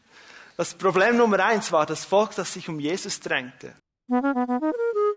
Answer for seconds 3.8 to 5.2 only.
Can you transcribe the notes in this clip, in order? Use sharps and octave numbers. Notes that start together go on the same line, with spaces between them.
B3
C#4
B3
B3
D#4
B4
A#4
G#4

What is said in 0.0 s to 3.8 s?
Das Problem Nummer eins war das Volk, das sich um Jesus drängte.